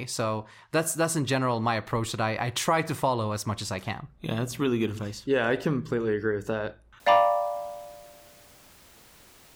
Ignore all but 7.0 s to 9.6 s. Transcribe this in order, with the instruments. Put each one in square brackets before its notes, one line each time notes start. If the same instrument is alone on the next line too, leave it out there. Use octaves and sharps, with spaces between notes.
[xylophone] D5 F5 G5 A#5 B5 D6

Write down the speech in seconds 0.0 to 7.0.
So that's that's in general my approach that I, I try to follow as much as I can. Yeah, that's really good advice. Yeah, I completely agree with that.